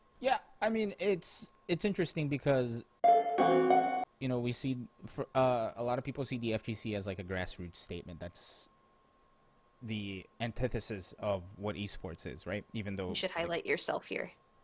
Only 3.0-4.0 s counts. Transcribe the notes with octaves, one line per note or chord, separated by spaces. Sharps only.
A4 F5
E3 C4 F#4
F#5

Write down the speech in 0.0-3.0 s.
Yeah, I mean it's it's interesting because